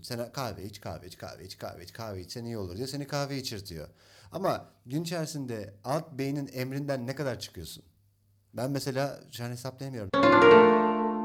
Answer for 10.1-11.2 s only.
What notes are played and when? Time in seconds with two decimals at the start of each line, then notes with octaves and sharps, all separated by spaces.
10.13 C#4
10.23 F4
10.32 D4
10.42 A#4
10.51 A3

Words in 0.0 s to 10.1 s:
Sana kahve iç, kahve iç, kahve iç, kahve iç, kahve iç. Sen iyi olur diye seni kahve içirtiyor. Ama gün içerisinde alt beynin emrinden ne kadar çıkıyorsun? Ben mesela şu an hesaplayamıyorum